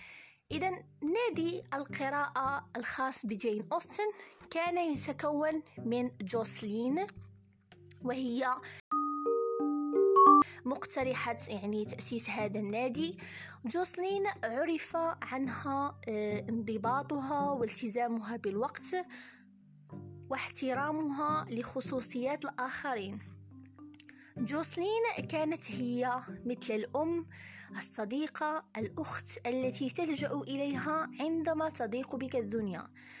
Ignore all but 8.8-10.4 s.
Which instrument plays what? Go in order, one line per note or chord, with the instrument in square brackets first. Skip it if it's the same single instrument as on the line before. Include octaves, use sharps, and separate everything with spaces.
[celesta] D4 D#6
G4 A#4
D4
G4 A#4
C#6
D4 D6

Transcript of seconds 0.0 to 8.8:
إذا نادي القراءة الخاص بجين أوستن كان يتكون من جوسلين وهي